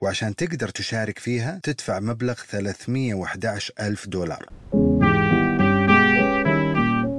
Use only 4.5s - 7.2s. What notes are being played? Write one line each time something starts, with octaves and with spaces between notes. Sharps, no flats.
E2 C#3 G#3 C#4
G#2 E3 G#3 G4
D#3 G3 B3 E4
G2 G3 C#4 G4
B2 G#3 B3 G4
G#3 C#4 G#4 B4
D#3 G3 C#4 E4
A#2 G3 C#4 G4
C#4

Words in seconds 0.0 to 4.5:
وعشان تقدر تشارك فيها تدفع مبلغ 311 ألف دولار.